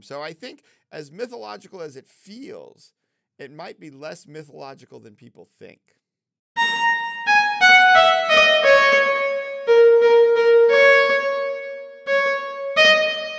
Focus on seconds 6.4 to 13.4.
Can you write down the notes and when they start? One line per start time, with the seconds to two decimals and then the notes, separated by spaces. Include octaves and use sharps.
6.57 A#5
7.27 G#5
7.61 F#5
7.95 E5
8.29 D#5
8.64 C#5
9.67 A#4
10.02 A#4
10.36 A#4
10.70 C#5
12.08 C#5
12.77 D#5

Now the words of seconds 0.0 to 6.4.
So I think, as mythological as it feels, it might be less mythological than people think.